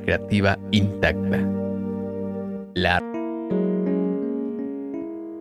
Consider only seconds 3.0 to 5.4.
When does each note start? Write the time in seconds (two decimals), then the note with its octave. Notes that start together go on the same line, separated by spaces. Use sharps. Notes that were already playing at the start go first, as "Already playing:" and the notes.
Already playing: A#3
3.14 E4
3.50 F#3 G#3
3.86 G#3 C#4
4.23 A#3
4.59 C#4
4.94 E4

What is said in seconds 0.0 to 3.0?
creativa intacta la